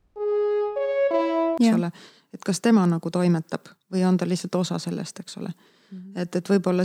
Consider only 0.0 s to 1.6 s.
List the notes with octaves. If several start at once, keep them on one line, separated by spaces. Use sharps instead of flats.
G#4
C#5
E4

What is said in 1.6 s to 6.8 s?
eks ja. ole et kas tema nagu toimetab või on ta lihtsalt osa sellest, eks ole mm. -hmm. et, et võib-olla